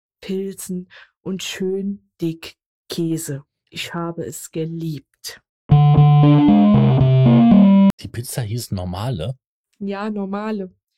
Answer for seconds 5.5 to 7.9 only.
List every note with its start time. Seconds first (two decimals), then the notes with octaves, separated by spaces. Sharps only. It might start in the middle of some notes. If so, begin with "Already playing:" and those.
5.71 D3
5.97 D3
6.23 D4
6.48 G#3
6.74 C3
7.00 C3
7.26 A#3
7.51 G3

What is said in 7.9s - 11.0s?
Die Pizza hieß normale? Ja, normale.